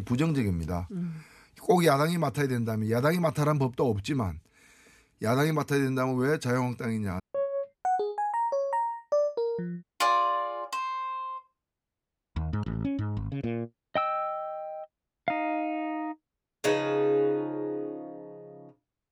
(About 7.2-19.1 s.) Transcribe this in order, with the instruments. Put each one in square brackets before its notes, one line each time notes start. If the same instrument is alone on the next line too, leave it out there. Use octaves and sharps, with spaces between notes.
[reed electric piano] C#5
[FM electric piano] F#5
G#4
G#5
A#5
C#5
A#5
D5
A#4
F3
[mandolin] F4 G#4 D5
C5
[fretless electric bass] D#2
G#2
A1
C#4
G#2
G#1
C#3
A#2
[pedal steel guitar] D#5 G5 E6
D#4 F5
[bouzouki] C#3 F3 D#4 B4